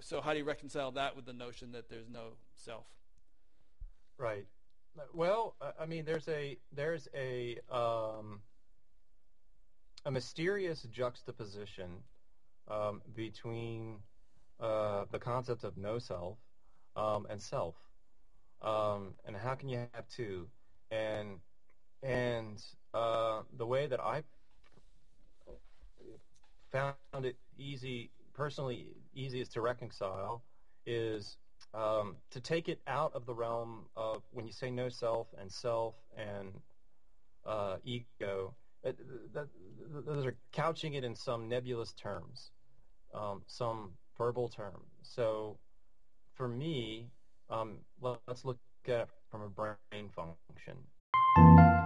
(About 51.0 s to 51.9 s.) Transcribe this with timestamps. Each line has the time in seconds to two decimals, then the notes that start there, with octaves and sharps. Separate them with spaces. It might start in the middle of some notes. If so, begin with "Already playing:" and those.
51.14 C6
51.36 F2 E3 A#3 A5
51.58 F5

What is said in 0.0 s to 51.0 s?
So how do you reconcile that with the notion that there's no self? Right. Well, I mean, there's a there's a um, a mysterious juxtaposition um, between uh, the concept of no self um, and self, um, and how can you have two? And and uh, the way that I found it easy, personally easiest to reconcile, is um, to take it out of the realm of when you say no self and self and uh, ego. That, that, those are couching it in some nebulous terms, um, some verbal term. So for me, um, let- let's look at it from a brain function.